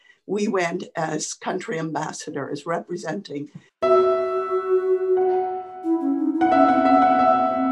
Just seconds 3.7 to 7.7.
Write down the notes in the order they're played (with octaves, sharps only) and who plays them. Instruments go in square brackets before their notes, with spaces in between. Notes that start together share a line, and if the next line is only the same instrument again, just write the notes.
[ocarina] F#4 [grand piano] E5
[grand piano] F#5
[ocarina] E4
C#4
D#4
E4
[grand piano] F#5
[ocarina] C#4 [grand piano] E5
[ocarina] C4 [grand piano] F#5
[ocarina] C#4 [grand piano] E5
[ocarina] C4 [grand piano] F#5
[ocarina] C4 [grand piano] E5
[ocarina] C4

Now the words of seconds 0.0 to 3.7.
We went as country ambassadors representing